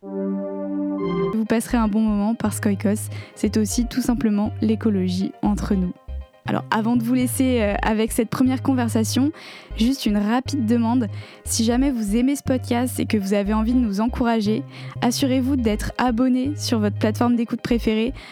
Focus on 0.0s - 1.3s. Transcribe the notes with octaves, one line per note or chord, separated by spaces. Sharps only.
G3 D4
G#1 F3 G4 C6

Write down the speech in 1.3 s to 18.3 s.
vous passerez un bon moment parce qu'Oikos, c'est aussi tout simplement l'écologie entre nous. Alors avant de vous laisser euh, avec cette première conversation, juste une rapide demande. Si jamais vous aimez ce podcast et que vous avez envie de nous encourager, assurez-vous d'être abonné sur votre plateforme d'écoute préférée.